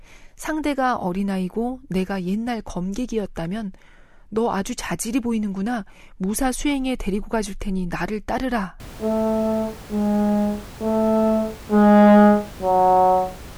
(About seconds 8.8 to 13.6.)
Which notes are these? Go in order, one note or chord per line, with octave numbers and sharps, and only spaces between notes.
A3
G#3
A3
G#3
F#3